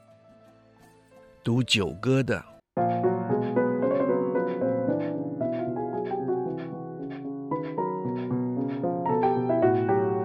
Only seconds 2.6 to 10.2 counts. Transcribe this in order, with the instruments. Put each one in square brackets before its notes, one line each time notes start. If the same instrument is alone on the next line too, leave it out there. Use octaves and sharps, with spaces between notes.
[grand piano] A#2 F3 F4
F#3 F#4
B2 G#3 G#4
F#3 B3 B4
C#3 C5
C#5
C4 C5
F#3 B3 B4
F3 B3 B4
A#2 C4 C5
E3 D4 D5
C#3
B2 E4 E5
F4 F5
B2
G#4 G#5
F#3 G#4 G#5
G4 G5
C3
F#4 F#5
E3
E3
C#3
C#3
D#3 B4 B5
F#3 A#4 A#5
B2
B2
C#3
F3
A#5
B2 A4 A5
G4 G5
B2
E4 E5
A2 F#4 F#5
F#3 G4 G5